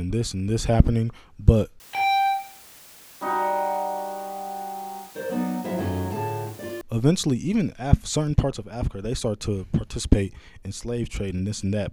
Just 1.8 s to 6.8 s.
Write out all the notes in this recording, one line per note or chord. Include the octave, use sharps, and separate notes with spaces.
G5
G3 D#4 F#4 F#5
A#4 C5 D5
F#3 B3 D#4 D5
F3 F#3 E4 F4 E5
F#2 D#3 F#3 A3 C#4 F4
A2 D3 F4 G#4 A5
F4 D5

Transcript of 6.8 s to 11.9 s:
eventually even Af- certain parts of Africa they start to participate in slave trade and this and that.